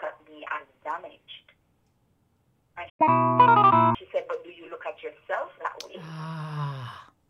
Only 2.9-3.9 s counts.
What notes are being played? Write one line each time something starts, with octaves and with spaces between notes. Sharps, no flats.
D#4
B2 E4
B4
A#4
G#4
G4
A#2 E4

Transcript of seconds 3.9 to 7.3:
she said, but do you look at yourself that way? Ah,